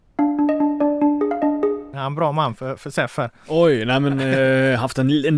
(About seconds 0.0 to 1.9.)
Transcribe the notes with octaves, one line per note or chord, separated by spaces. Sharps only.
D4 F5
D4
D#5
D4
D4 D5
D4
G#4
F5
D4 D#5
G#4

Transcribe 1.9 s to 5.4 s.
Är han en bra man för, för SEF Oj, nej men eh, haft en, en